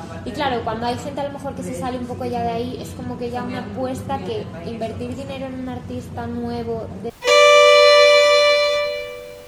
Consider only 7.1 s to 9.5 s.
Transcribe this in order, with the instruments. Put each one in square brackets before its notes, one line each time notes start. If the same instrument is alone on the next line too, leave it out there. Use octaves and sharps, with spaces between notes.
[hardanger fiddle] B4 D5